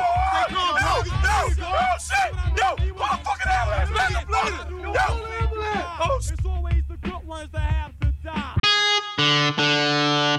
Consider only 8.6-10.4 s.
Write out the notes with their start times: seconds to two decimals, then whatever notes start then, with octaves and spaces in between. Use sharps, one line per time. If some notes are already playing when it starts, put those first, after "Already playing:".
8.64 G#4
9.19 D3
9.59 D3